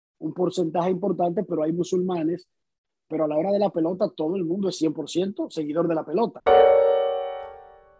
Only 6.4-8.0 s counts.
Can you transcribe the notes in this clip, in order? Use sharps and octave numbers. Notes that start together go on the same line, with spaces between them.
G4 A4 A#4 C#5 D5 F#5